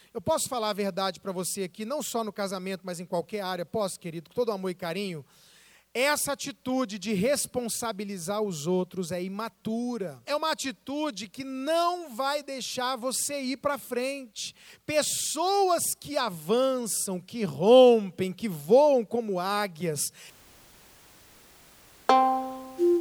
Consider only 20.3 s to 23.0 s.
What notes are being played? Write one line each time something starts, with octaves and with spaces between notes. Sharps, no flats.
C4
F4